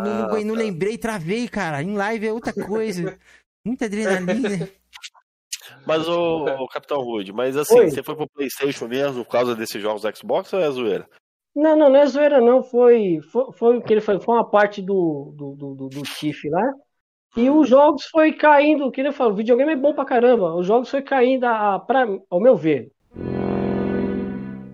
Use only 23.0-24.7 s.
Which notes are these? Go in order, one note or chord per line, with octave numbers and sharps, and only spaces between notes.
F1 C2 B3